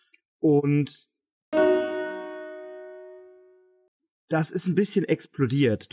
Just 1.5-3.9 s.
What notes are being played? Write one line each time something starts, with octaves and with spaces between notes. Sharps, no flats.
D#4 F#4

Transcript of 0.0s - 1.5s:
Und